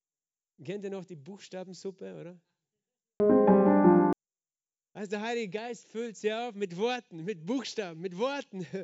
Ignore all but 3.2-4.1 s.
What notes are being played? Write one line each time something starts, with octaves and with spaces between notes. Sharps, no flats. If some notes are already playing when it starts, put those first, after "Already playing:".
Already playing: G#3
C4
G3 G#5
D4
F3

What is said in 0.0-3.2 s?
kennt ihr noch die Buchstabensuppe, oder?